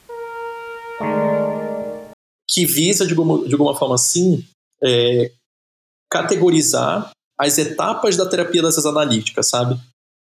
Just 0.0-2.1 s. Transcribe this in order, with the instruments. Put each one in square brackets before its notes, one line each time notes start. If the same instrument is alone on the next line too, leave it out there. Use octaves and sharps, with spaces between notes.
[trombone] A#4
[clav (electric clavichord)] D#3 G#3 A3 [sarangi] D5